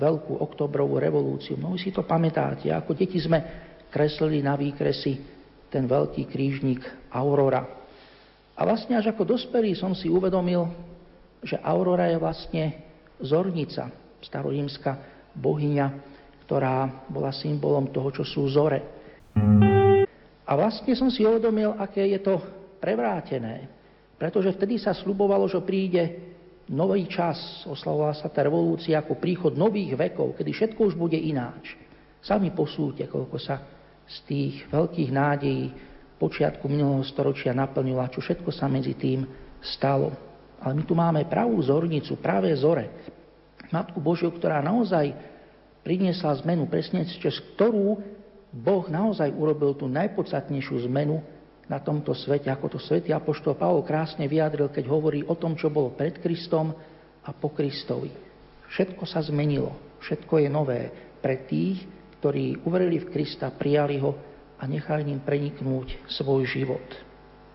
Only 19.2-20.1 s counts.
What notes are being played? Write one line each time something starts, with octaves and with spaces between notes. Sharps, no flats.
G#2
G4